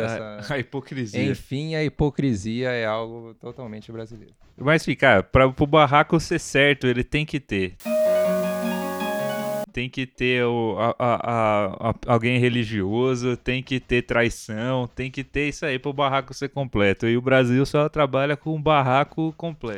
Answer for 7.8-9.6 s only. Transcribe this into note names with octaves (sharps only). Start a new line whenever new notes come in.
A#3 D#5
F#2
F#5
F#3
F#3 G#5
A#3 G#5
A#5
C#4
G#3 G#5
C#3
F#5
G#3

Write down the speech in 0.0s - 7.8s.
Essa... A hipocrisia. Enfim, a hipocrisia é algo totalmente brasileiro. Mas, enfim, cara, para o barraco ser certo, ele tem que ter.